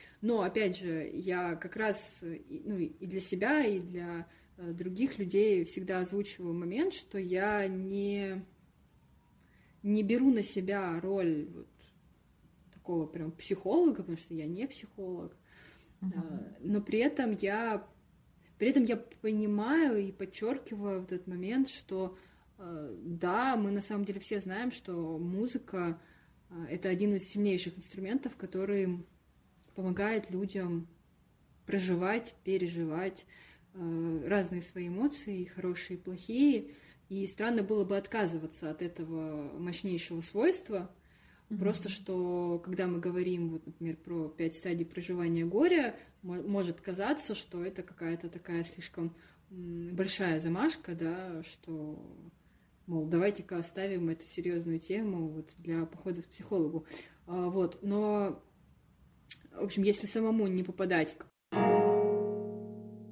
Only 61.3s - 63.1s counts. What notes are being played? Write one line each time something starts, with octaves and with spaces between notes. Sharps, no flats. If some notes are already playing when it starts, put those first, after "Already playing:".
A2 F#3 G#3 A#3